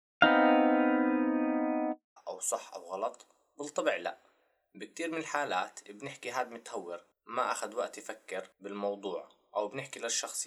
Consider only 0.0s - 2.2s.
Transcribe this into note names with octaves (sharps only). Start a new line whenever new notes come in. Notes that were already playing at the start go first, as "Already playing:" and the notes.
B3 C4 D#4 F5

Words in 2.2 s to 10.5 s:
أو صح أو غلط؟ بالطبع لأ. بكتير من الحالات بنحكي هاد متهور ما أخذ وقت يفكر بالموضوع. أو بنحكي للشخص